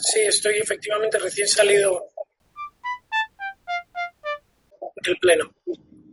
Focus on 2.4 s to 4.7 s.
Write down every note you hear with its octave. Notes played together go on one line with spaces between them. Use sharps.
D6
B5
A5
G5
F5
F5
D5